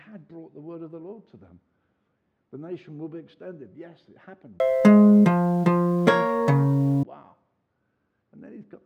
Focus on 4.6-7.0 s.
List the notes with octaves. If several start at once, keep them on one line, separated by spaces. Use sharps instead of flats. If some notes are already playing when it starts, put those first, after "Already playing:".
Already playing: C5 E5
G#3
F3
F3
A#3 A#4 C#5
C#3